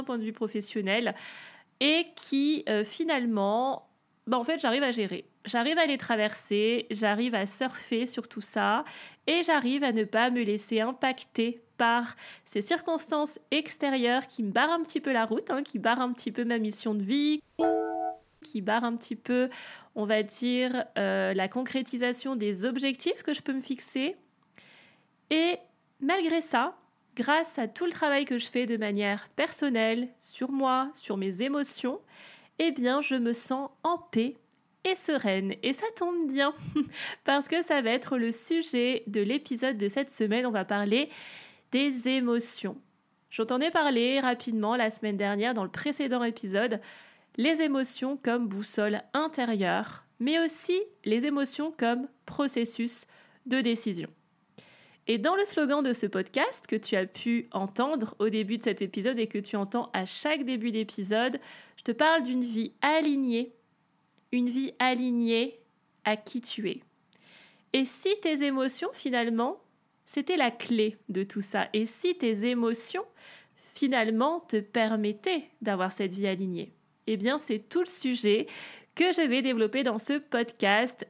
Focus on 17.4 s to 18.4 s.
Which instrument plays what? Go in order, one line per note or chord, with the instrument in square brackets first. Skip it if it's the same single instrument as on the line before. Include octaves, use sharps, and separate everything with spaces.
[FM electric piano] E4 A4 E5 F#5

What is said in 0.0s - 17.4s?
point de vue professionnel, et qui euh, finalement, bah, en fait, j'arrive à gérer. J'arrive à les traverser, j'arrive à surfer sur tout ça, et j'arrive à ne pas me laisser impacter par ces circonstances extérieures qui me barrent un petit peu la route, hein, qui barrent un petit peu ma mission de vie,